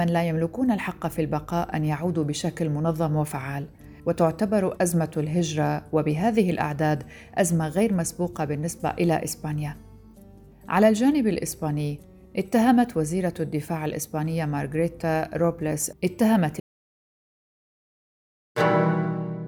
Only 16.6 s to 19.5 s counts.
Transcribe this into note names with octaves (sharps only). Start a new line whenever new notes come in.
B2 D#3 E3 G3 E4 F#4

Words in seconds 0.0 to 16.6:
من لا يملكون الحق في البقاء أن يعودوا بشكل منظم وفعال. وتعتبر أزمة الهجرة وبهذه الأعداد أزمة غير مسبوقة بالنسبة إلى إسبانيا. على الجانب الإسباني اتهمت وزيرة الدفاع الإسبانية مارغريتا روبلس اتهمت